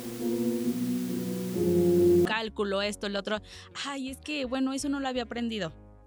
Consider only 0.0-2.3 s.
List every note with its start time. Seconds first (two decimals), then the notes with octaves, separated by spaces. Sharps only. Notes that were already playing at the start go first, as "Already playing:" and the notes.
Already playing: B2 A#3 F4 B4
0.19 B2 A#3 F4 B4
0.63 B2 F#3 B3
1.07 B2 F#3 B3
1.52 F#2 F3 G#3
1.96 F#2 F3 G#3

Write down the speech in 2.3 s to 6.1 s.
cálculo, esto, el otro. Ay, es que, bueno, eso no lo había aprendido.